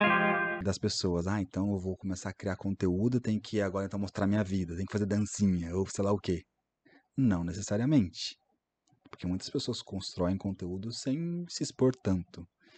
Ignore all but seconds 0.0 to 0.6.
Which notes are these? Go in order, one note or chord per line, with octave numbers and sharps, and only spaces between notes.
F3 G#3 F4 G4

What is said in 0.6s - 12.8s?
das pessoas. Ah, então eu vou começar a criar conteúdo, tenho que agora então mostrar minha vida, tenho que fazer dancinha, ou sei lá o quê. Não necessariamente. Porque muitas pessoas constroem conteúdo sem se expor tanto.